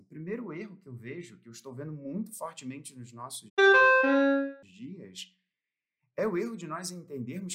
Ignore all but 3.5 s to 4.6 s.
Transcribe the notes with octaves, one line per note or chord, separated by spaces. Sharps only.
G4
C5
C#4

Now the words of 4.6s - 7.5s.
dias, é o erro de nós entendermos